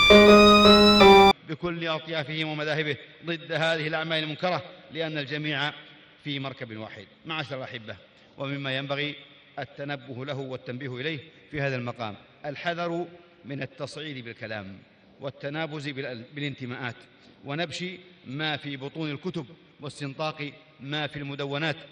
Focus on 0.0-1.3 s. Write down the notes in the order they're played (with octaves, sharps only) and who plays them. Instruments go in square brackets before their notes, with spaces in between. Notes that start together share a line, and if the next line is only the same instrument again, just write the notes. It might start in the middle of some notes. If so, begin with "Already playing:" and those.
Already playing: [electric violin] D6
[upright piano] G#3
[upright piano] G#3 [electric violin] D#6
[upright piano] G#3 [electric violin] E6
[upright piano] G3 [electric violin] D6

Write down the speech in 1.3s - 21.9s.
بكل اطيافه ومذاهبه ضد هذه الأعمال المنكرة لأن الجميع في مركب واحد. معاشر الأحبة. ومما ينبغي التنبه له والتنبيه إليه في هذا المقام. الحذر من التصعيد بالكلام والتنابز بالانتماءات ونبش ما في بطون الكتب واستنطاق ما في المدونات